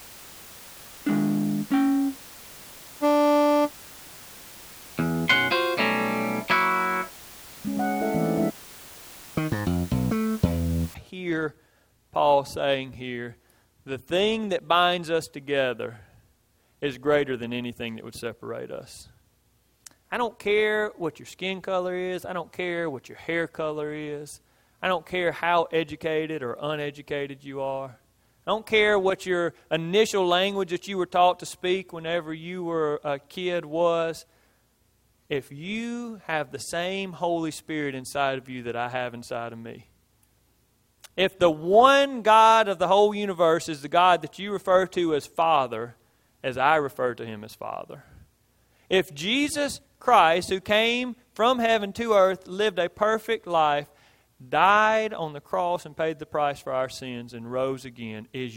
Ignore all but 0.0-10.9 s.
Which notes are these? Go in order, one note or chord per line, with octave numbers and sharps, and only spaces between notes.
D#3 G#3 D4
C#4 G5
D4
E2
B1 F#2 G#3 C#4 F#5 C6
F4 F#4 C5
B1 G3 A3 C#4 A#5
F#3 A#3 E4 F#4
G#3 C#4
G#3 C#4 D#5 F#5
A3 E4 A4 E5
E3 A3 C4 D5
D#4
G3 G#3 C4 D4 E4 E5
D#3
G#2
F2
B1
A3
E2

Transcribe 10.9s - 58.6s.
hear Paul saying here. The thing that binds us together is greater than anything that would separate us. I don't care what your skin color is. I don't care what your hair color is. I don't care how educated or uneducated you are. I don't care what your initial language that you were taught to speak whenever you were a kid was. If you have the same Holy Spirit inside of you that I have inside of me, if the one God of the whole universe is the God that you refer to as Father, as I refer to him as Father, if Jesus Christ, who came from heaven to earth, lived a perfect life, died on the cross and paid the price for our sins, and rose again, is